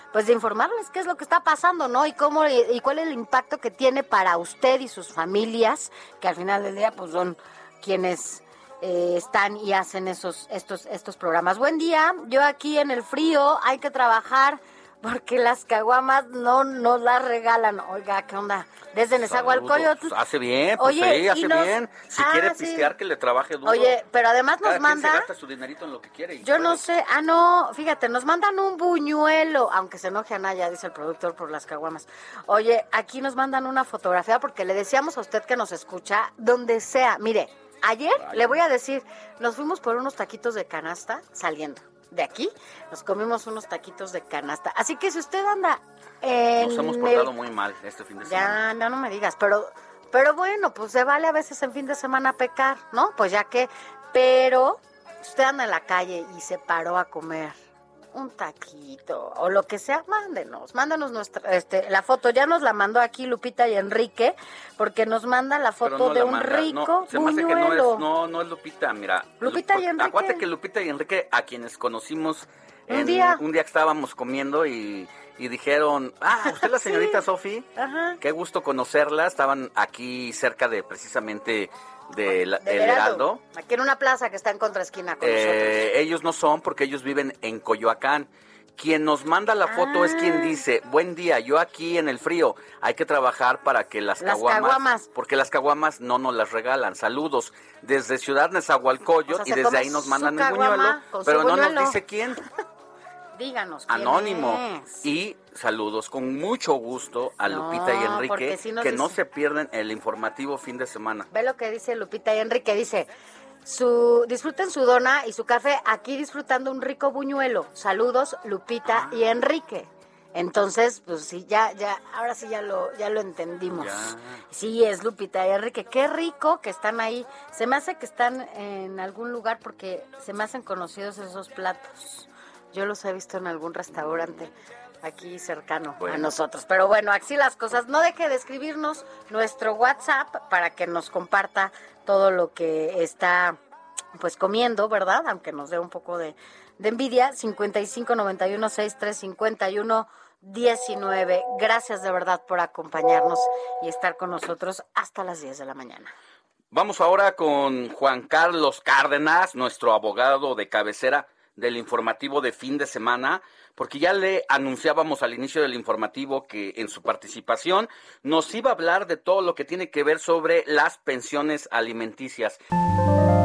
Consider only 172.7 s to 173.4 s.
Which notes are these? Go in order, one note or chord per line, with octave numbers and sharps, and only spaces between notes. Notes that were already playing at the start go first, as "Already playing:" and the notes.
F3 A5
G2
C5
G2 D5
F3 D#5
F5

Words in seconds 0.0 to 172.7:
pues de informarles qué es lo que está pasando, ¿no? Y cómo y, cuál es el impacto que tiene para usted y sus familias, que al final del día, pues son quienes eh, están y hacen esos estos estos programas. Buen día, yo aquí en el frío hay que trabajar porque las caguamas no nos las regalan. Oiga, ¿qué onda? Desde Nezahualcóyotl. Hace bien, pues Oye, sí, hace nos- bien. Si Ah, quiere sí. pistear, que le trabaje duro. Oye, pero además nos Cada manda... se gasta su dinerito en lo que quiere. Yo no sé, ah no, fíjate, nos mandan un buñuelo, aunque se enoje a Naya, dice el productor por las caguamas. Oye, aquí nos mandan una fotografía porque le decíamos a usted que nos escucha donde sea. Mire, ayer le voy a decir, nos fuimos por unos taquitos de canasta saliendo de aquí, nos comimos unos taquitos de canasta. Así que si usted anda en Nos hemos el- portado muy mal este fin de semana. ya, no, no me digas, pero, pero bueno, pues se vale a veces en fin de semana pecar, ¿no? Pues ya que, pero usted anda en la calle y se paró a comer un taquito o lo que sea, mándenos, mándanos nuestra, este, la foto, ya nos la mandó aquí Lupita y Enrique, porque nos manda la foto no de la un manda, rico no, se me hace que no es, no, no es Lupita, mira. Lupita y Enrique. Acuérdate que Lupita y Enrique, a quienes conocimos Un día. un día que estábamos comiendo y, y dijeron, ah, usted es la señorita Sofi, Ajá. qué gusto conocerla, estaban aquí cerca de precisamente de la- Del del Heraldo. Aquí en una plaza que está en contraesquina con. Eh, ellos no son porque ellos viven en Coyoacán. Quien nos manda la foto es Ah. quien dice, buen día, yo aquí en el frío, hay que trabajar para que las, Las caguamas, caguamas. porque las caguamas no nos las regalan. Saludos desde Ciudad Nezahualcóyotl O sea, y desde ahí nos mandan el caguama buñuelo, pero no nos dice quién, Díganos. ¿quién anónimo. es? Y saludos con mucho gusto a No, Lupita y Enrique, sí que no se pierden el informativo fin de semana. Ve lo que dice Lupita y Enrique, dice, su, disfruten su dona y su café, aquí disfrutando un rico buñuelo. Saludos, Lupita Ah. y Enrique. Entonces, pues sí, ya, ya, ahora sí ya lo, ya lo entendimos. Sí, es Lupita y Enrique. Qué rico que están ahí. Se me hace que están en algún lugar porque se me hacen conocidos esos platos. Yo los he visto en algún restaurante aquí cercano a nosotros. Pero bueno, así las cosas. No deje de escribirnos nuestro WhatsApp para que nos comparta todo lo que está pues comiendo, ¿verdad? Aunque nos dé un poco de, de envidia. 55 91 63 51 19. Gracias de verdad por acompañarnos y estar con nosotros hasta las 10 de la mañana. Vamos ahora con Juan Carlos Cárdenas, nuestro abogado de cabecera del informativo de fin de semana, porque ya le anunciábamos al inicio del informativo que en su participación nos iba a hablar de todo lo que tiene que ver sobre las pensiones alimenticias,